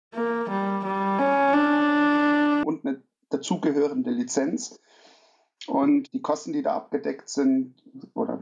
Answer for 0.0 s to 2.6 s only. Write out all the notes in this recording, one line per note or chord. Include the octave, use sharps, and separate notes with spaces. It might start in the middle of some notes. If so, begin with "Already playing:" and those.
A#3
G3
G3
C#4
D4